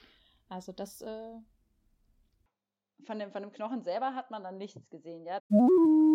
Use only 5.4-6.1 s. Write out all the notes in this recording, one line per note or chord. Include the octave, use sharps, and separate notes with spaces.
G#3
B3
F#4
E4
D#4